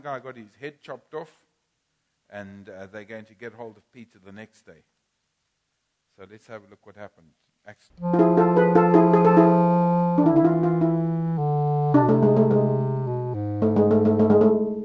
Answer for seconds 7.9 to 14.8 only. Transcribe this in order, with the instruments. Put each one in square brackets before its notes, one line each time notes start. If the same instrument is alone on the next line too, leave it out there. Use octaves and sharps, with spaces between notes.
[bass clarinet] F3
[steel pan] F4
E4 G#4
F4 A4
G#4 B4
F4 A4
E4 G#4
G#4
A4
E4 G#4
D4
[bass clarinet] E3 [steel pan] E4
[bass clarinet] D3
[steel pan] E4
[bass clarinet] E3 [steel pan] F4
[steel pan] F4
E4
[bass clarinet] D3
[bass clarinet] C3 [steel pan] D4
[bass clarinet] B2
[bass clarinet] C3 [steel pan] A3
[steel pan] G#3
A3
G#3
[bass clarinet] B2
G#2
[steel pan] A3
G#3
A3
A3
A3
G#3
A3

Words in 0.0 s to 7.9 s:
guy got his head chopped off, and uh, they're going to get hold of Peter the next day. So let's have a look what happened. Acts